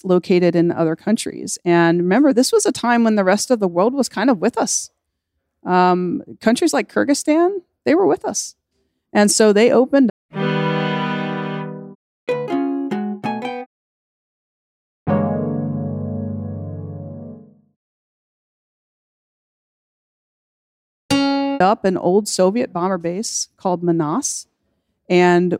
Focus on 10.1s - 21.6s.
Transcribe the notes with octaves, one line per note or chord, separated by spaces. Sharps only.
D#3 G3 B3
D2 B4
C#4 F4 G#4
G#3 F#4
B2 A3 G#5
B3 G5
G2 D3 E3 G#3 A#3 C#5
C#4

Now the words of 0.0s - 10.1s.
located in other countries. And remember, this was a time when the rest of the world was kind of with us. Um, countries like Kyrgyzstan, they were with us. And so they opened